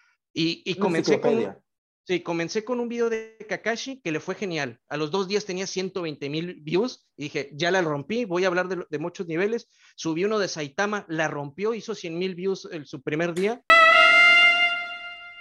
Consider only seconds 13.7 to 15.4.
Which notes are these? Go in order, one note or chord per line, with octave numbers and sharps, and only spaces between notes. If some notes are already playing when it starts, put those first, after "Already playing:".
Already playing: E5
F5